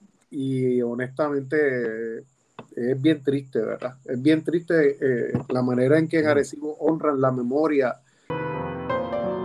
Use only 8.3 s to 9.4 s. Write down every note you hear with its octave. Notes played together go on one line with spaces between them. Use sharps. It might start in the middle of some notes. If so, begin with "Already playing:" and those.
Already playing: F2 C3 D#3 B4
F2
A#2 C5
D5
F#3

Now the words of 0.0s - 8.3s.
y honestamente es bien triste, ¿verdad? Es bien triste la manera en que en Arecibo honran la memoria